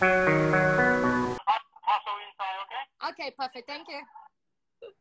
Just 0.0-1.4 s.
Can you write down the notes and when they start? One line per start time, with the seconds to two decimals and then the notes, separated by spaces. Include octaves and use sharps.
0.01 F#3
0.27 D#3
0.53 F#3
0.78 B3
1.04 B2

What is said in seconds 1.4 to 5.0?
also inside, okay? Okay, perfect. Thank you.